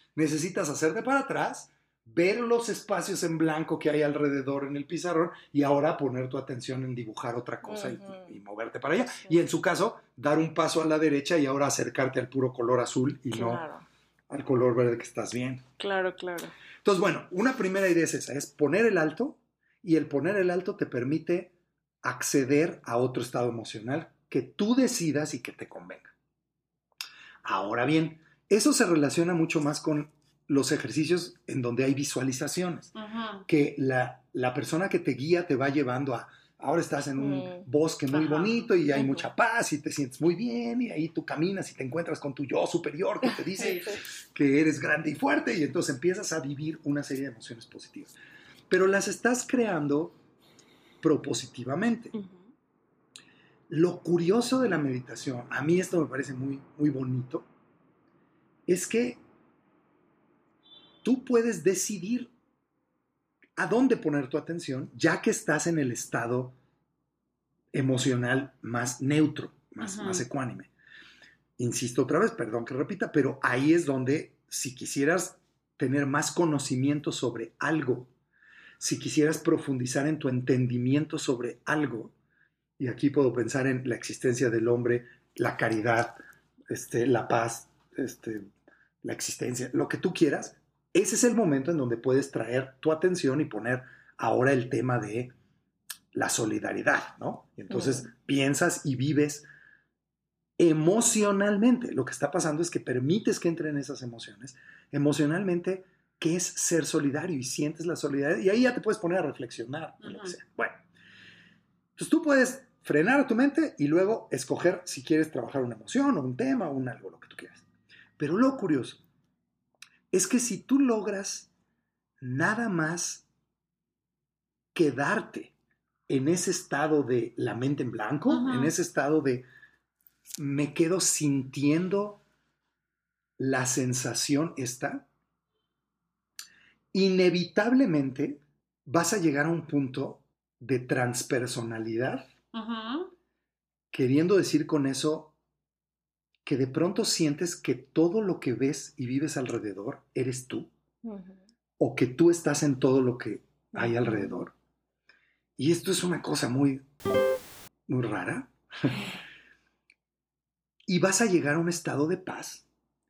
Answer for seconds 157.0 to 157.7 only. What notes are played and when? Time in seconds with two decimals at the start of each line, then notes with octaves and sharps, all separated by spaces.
157.05 G4
157.10 E5
157.14 C5
157.18 A4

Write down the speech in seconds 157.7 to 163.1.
muy rara, y vas a llegar a un estado de paz,